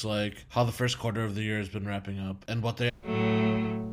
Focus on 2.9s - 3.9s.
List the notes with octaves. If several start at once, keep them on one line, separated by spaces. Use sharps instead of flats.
A2 F#3 A3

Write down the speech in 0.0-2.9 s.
like, how the first quarter of the year has been wrapping up, and what they